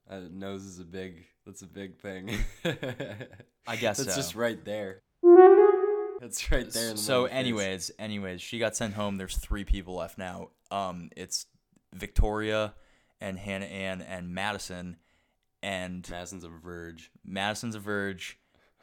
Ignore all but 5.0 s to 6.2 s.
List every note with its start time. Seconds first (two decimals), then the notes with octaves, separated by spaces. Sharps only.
5.23 F4
5.36 F#4
5.47 G4
5.58 G#4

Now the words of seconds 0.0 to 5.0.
Uh, nose is a big. That's a big thing. I guess That's so. just right there.